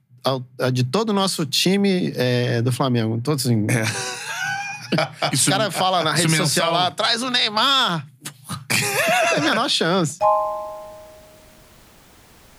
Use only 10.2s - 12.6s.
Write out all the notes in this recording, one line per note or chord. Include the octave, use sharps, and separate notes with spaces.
D#5 G#5 A5 C6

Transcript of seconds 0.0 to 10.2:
ao- a de todo o nosso time é, do Flamengo. Então, assim, Isso, o cara fala na rede social lá, traz o Neymar. é a menor chance.